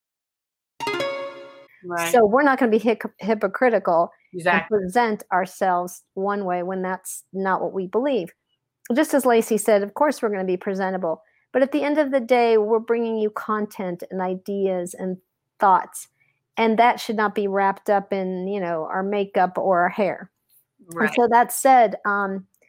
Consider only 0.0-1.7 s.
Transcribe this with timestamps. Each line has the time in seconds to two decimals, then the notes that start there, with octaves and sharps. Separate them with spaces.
0.80 A#5
0.87 G#4
0.93 F4
1.00 C#5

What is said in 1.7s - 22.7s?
Right. So we're not going to be hip- hypocritical exactly. and present ourselves one way when that's not what we believe. Just as Lacey said, of course we're going to be presentable. But at the end of the day, we're bringing you content and ideas and thoughts. And that should not be wrapped up in you know our makeup or our hair. Right. And so that said um,